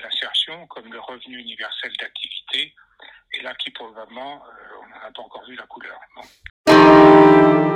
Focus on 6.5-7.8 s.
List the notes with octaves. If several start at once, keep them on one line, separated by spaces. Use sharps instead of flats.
D3 D#3 F3 D#4 E4 G4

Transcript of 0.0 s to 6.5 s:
l'insertion, comme le revenu universel d'activité, et là qui probablement, euh, on n'en a pas encore vu la couleur.